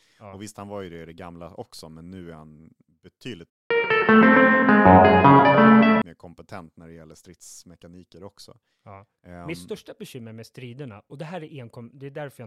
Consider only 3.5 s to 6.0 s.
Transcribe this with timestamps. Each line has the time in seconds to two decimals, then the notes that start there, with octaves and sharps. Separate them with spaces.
3.70 A#4
3.90 A4
4.09 A3
4.23 C4
4.37 C4
4.69 G#3
4.85 F#2
5.05 G#4
5.24 C#3
5.45 D5
5.58 A3
5.82 E5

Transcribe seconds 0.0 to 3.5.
Ja. Och visst, han var ju det i det gamla också, men nu är han betydligt